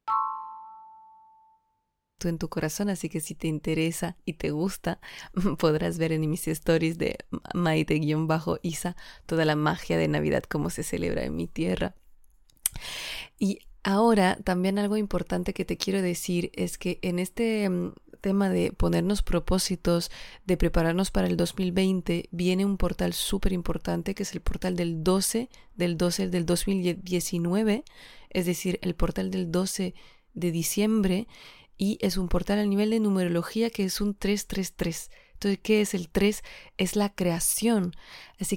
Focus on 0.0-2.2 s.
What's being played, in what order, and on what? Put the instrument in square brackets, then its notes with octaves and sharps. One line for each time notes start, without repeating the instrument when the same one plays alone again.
[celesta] A5 [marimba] C6 C#6 E6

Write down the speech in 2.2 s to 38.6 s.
tú en tu corazón. Así que si te interesa y te gusta, podrás ver en mis stories de Maite-Isa toda la magia de Navidad, como se celebra en mi tierra. Y ahora también algo importante que te quiero decir es que en este mm, tema de ponernos propósitos, de prepararnos para el 2020, viene un portal súper importante que es el portal del 12, del 12 del 2019, es decir, el portal del 12 de diciembre, y es un portal a nivel de numerología que es un 333. Entonces, ¿qué es el 3? Es la creación. Así